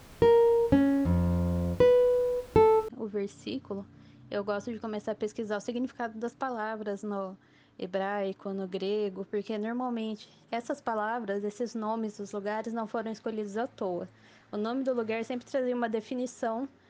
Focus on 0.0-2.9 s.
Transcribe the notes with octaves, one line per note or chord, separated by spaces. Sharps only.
A#4
C#4
F2
B4
A4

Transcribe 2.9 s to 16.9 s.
o versículo, eu gosto de começar a pesquisar o significado das palavras no hebraico, no grego, porque normalmente essas palavras, esses nomes dos lugares não foram escolhidos à toa. O nome do lugar sempre trazia uma definição